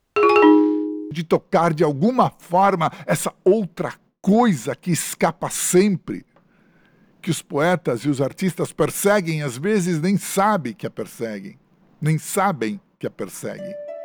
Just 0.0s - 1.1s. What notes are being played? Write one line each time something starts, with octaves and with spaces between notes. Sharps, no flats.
G#4
F4
G#5
G#4
D#4